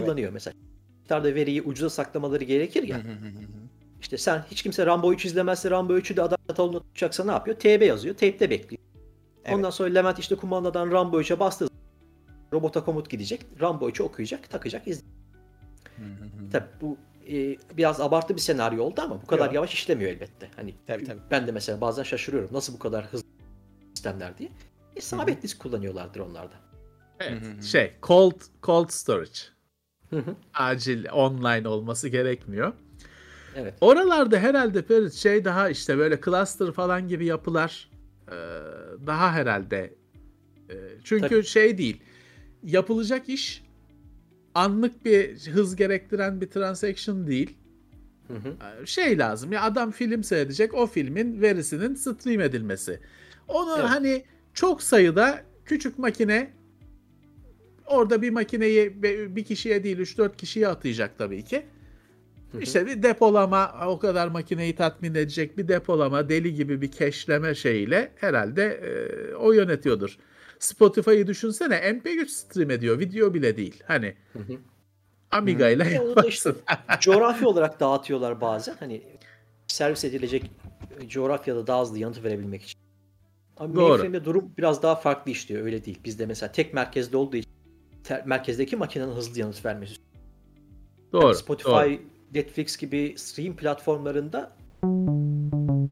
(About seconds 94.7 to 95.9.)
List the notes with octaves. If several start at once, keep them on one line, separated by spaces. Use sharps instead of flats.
F#3
D3
D3
C#3